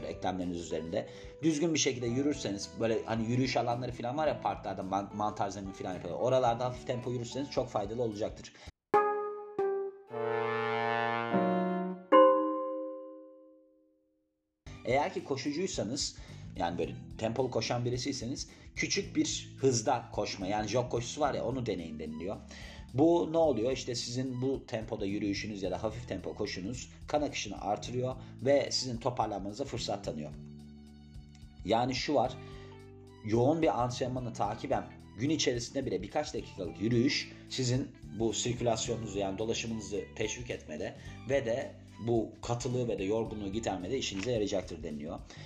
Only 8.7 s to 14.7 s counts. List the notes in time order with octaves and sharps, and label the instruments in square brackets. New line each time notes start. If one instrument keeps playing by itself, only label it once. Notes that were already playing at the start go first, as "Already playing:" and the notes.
[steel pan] G#4
G4
[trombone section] A#2 [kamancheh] A4
[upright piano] F#3 D#4 [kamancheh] F4
[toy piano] D#4 G4 C5 B5 C6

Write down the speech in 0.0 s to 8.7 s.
eklemleriniz üzerinde. Düzgün bir şekilde yürürseniz böyle hani yürüyüş alanları falan var ya parklarda mantar zemin falan yapıyorlar. Oralarda hafif tempo yürürseniz çok faydalı olacaktır.